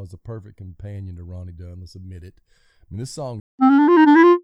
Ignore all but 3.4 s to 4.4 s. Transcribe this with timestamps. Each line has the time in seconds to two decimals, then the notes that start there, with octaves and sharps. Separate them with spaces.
3.61 C4
3.70 C#4
3.79 D4
3.88 F4
3.97 D#4
4.06 D4
4.15 E4
4.23 F4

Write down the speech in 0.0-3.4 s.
is the perfect companion to Ronnie Dunn. Let's admit it. I mean, this song